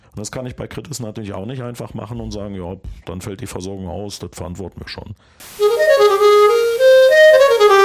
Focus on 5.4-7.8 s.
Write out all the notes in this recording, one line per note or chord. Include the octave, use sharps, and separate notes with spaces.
G#4
A#4
D#5
C#5
G#4
G4
G#4
A#4
C5
D#5
C5
C#5
A#4
G#4
G4